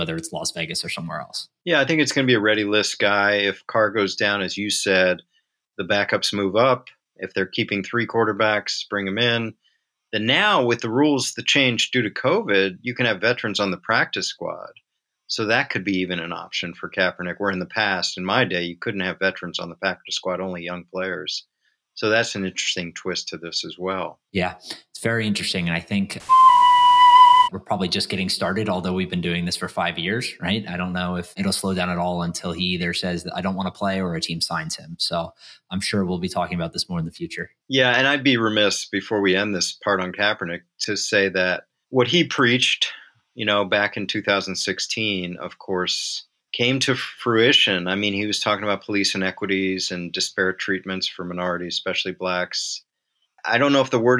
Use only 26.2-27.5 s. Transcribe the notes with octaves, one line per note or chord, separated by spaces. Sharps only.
C6
C6
B5